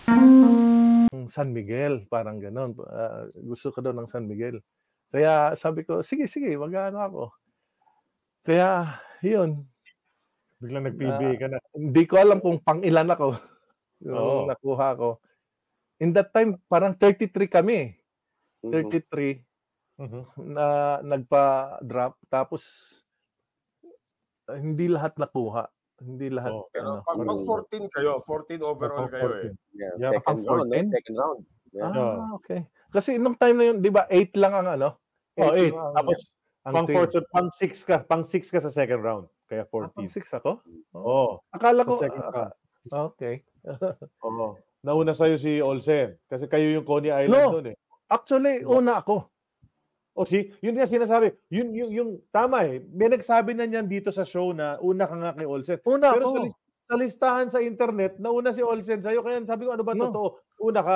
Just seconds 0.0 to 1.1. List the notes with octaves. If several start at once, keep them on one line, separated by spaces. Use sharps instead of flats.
A#3
C4
A#3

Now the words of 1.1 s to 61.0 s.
San Miguel, parang ganon. Ah, gusto ko daw ng San Miguel. Kaya sabi ko, sige, sige, mag-ano ako. Kaya, yun. Biglang nag-PBA ka na. Hindi ko alam kung pang ilan ako. Yung Oo. nakuha ko. In that time, parang 33 kami. Mhm. 33 Mhm. na nagpa-drop. Tapos, ah, hindi lahat nakuha. Hindi lahat. Oo. Pero ano. pag, pag 14 kayo, 14 overall kayo eh. Yeah, Yeah, second round, no? 14? Second round. Yeah. Ah, okay. Kasi nung time na yun, di ba, 8 lang ang ano? Oh, eight. lang ang- Tapos, ang pang team. fourth, pang six ka, pang six ka sa second round. Kaya Ah, pang 14. 6 ako? Oo. Akala ko, second round. okay. Oo. Nauna sa'yo si Olsen. Kasi kayo yung Coney Island No. doon eh. Actually, una ako. O si, yun nga sinasabi. Yun, yung, yung, tama eh. May nagsabi na niyan dito sa show na una ka nga kay Olsen. Una Pero sa, lis- sa listahan sa internet, nauna si Olsen sa'yo. Kaya sabi ko, ano ba No. totoo? Una ka.